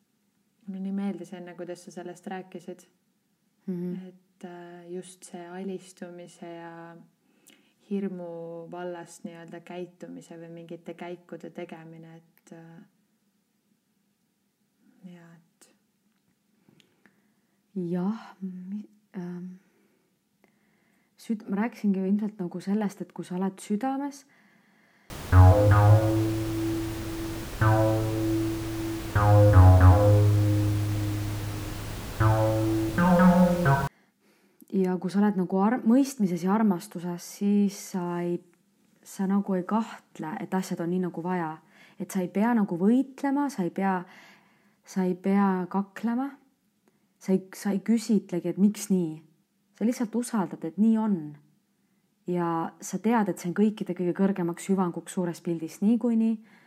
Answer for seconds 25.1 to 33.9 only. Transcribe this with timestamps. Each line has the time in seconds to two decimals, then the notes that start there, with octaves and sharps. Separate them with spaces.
25.32 F#2
25.51 G#2
25.71 G#2
25.89 A2
27.61 A2
29.15 G#2
29.53 F#2
29.80 F#2
29.91 G#2
32.20 A2
32.98 F3
33.05 F#3
33.12 F3
33.19 F#3
33.27 F3
33.34 F#3
33.42 F3
33.65 C#3